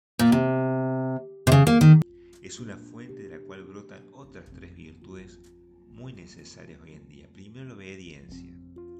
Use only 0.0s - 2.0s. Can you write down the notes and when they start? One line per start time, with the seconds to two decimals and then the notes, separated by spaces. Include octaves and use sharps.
0.19 A#2
0.32 C3
1.47 C3
1.52 C#3
1.67 A#3
1.81 D#3